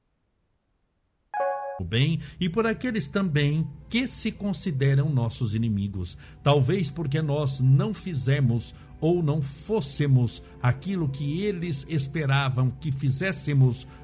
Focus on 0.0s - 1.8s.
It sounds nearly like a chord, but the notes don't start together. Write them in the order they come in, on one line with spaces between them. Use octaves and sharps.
G#5 F#5 C#5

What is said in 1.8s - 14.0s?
o bem e por aqueles também que se consideram nossos inimigos. Talvez porque nós não fizemos ou não fôssemos aquilo que eles esperavam que fizéssemos